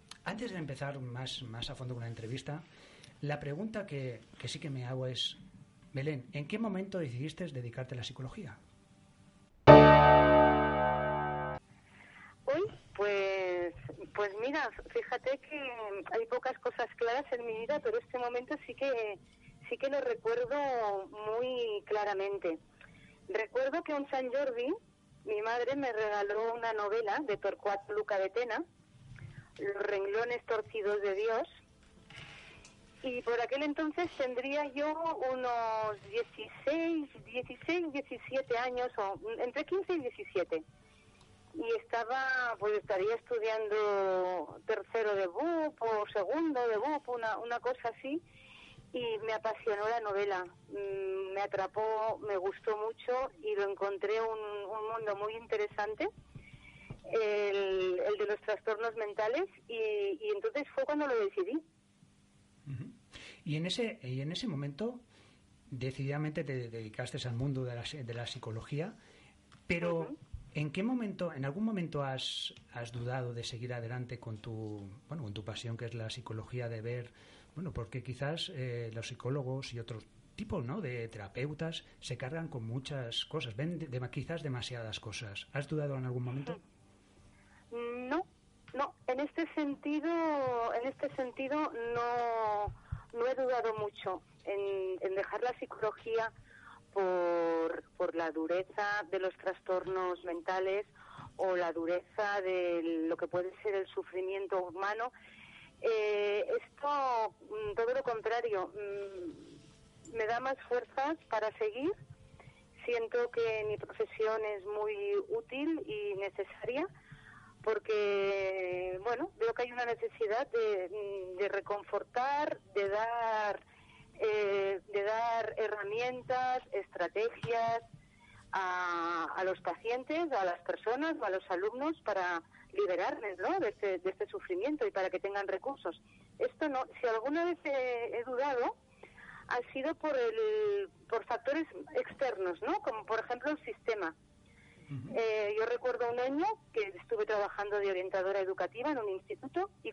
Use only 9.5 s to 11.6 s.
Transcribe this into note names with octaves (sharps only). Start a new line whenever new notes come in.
D2 A4 D5 D#5